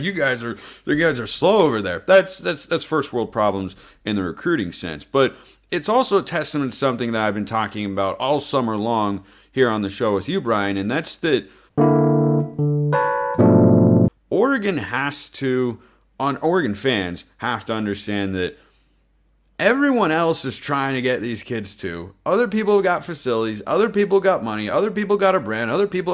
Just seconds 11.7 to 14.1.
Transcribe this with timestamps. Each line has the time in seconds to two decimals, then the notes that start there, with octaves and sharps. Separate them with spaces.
11.78 D3 A#3 E4
12.59 D3
12.93 B4 C#5 A5
13.38 G#2 B2 F3 F#3 A3 D4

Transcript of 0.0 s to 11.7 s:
You guys are you guys are slow over there. That's that's that's first world problems in the recruiting sense, but it's also a testament to something that I've been talking about all summer long here on the show with you, Brian, and that's that